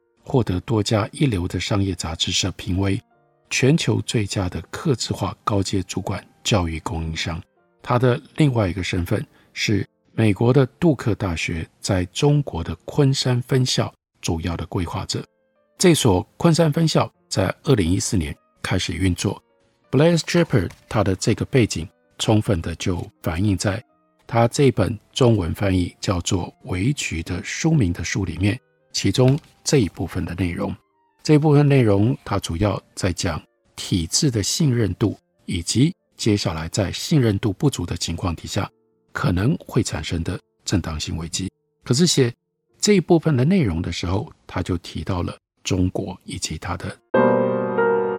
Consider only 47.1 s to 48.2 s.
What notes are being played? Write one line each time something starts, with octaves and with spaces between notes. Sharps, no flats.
B2 G3 A#3 C5
A#4